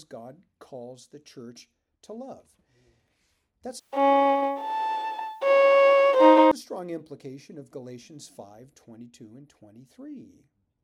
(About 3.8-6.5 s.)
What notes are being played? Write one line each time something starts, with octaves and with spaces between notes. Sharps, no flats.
C#4
A5
C#5
D#4 C5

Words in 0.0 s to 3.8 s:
God calls the church to love. That's